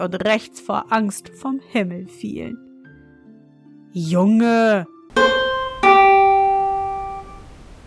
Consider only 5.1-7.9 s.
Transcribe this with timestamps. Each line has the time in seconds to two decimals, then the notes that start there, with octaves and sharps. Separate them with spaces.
5.16 C5
5.83 G4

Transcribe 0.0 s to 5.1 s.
und rechts vor Angst vom Himmel fielen. Junge,